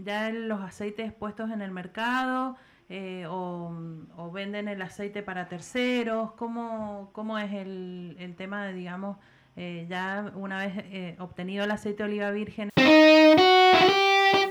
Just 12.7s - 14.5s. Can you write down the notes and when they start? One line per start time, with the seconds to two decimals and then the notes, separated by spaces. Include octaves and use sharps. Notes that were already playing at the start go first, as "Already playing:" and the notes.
12.78 C4
12.85 D#4
13.38 F#4
13.74 E4
13.81 F#4
13.89 G4
14.34 G4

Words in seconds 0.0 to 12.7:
ya los aceites puestos en el mercado o, o, venden el aceite para terceros? ¿Cómo, cómo es el, el tema de, digamos, ya una vez obtenido el aceite de oliva virgen